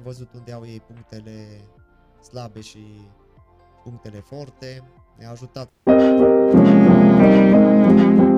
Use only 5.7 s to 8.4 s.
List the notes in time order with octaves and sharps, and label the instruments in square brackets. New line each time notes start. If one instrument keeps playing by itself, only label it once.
[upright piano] C4 G4 A#4 D#5
C4 G4 A#4 D#5
[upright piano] C3 F3 A#3 C#4 [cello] G#3
[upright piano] C3 F3 A#3 C#4
[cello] G3 [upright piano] C4 D#4 A#4 D#5
[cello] G#3 [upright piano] C4 D#4 A#4 D#5
[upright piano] F3 C4 G4
F3 C4 G4